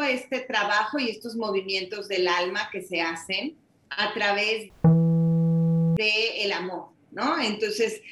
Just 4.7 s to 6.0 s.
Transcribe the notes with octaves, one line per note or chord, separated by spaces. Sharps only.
E3